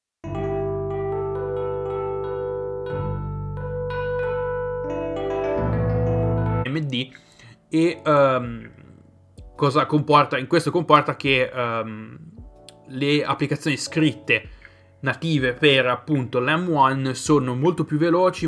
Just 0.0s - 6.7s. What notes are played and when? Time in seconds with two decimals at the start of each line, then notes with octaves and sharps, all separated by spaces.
0.24 G1 G2 D3 E4
0.35 G4
0.44 E4
0.91 G4
1.12 A4
1.35 B4
1.57 A4
1.86 G4
1.90 A4
2.24 B4
2.86 B4
2.90 G1 G2 D3 A4
3.57 B4
3.90 B4
4.19 B4
4.23 A4
4.84 D4
4.90 E4
5.16 G4
5.30 E4
5.44 D4
5.56 B1 A2 E3 B3
5.73 A3
5.89 B3
6.07 E4
6.23 A4
6.38 B4
6.46 A4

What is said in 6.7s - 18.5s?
AMD e um, cosa comporta? In questo comporta che um, le applicazioni scritte native per appunto l'M1 sono molto più veloci,